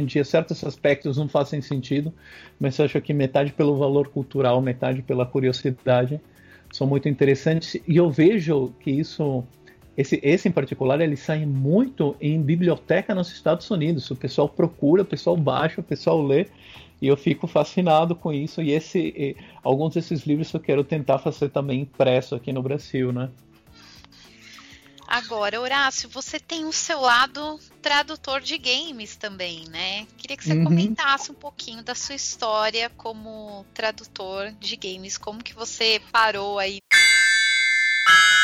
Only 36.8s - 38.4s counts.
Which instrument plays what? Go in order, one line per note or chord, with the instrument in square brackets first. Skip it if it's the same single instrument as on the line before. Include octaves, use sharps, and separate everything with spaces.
[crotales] G6 A6 C7 C#7
E6 F#6 G#6 C7 G7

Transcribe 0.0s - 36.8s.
em dia certos aspectos não fazem sentido, mas eu acho que metade pelo valor cultural, metade pela curiosidade são muito interessantes e eu vejo que isso esse, esse em particular ele sai muito em biblioteca nos Estados Unidos. O pessoal procura, o pessoal baixa, o pessoal lê e eu fico fascinado com isso. E esse, e, alguns desses livros eu quero tentar fazer também impresso aqui no Brasil, né? Agora, Horácio, você tem o seu lado tradutor de games também, né? Queria que você uhum. comentasse um pouquinho da sua história como tradutor de games, como que você parou aí